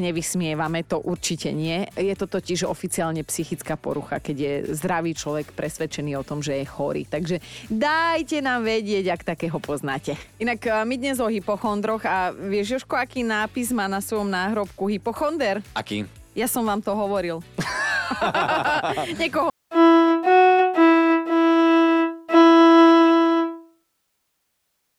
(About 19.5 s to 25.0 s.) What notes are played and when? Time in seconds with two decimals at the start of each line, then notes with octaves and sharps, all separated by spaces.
19.74 E4
20.24 F#4
20.76 E4
21.28 E4
22.30 E4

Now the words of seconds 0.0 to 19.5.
nevysmievame, to určite nie. Je to totiž oficiálne psychická porucha, keď je zdravý človek presvedčený o tom, že je chorý. Takže dajte nám vedieť, ak takého poznáte. Inak eh, my dnes o hypochondroch a vieš, Jožko, aký nápis má na svojom náhrobku hypochonder? Aký? Ja som vám to hovoril. Niekoho